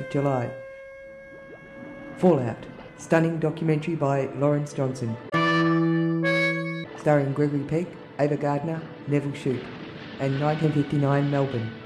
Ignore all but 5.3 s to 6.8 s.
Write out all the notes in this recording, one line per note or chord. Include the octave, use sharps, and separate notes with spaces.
E3 D5
C#5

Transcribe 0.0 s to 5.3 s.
of July. Fallout, stunning documentary by Lawrence Johnston,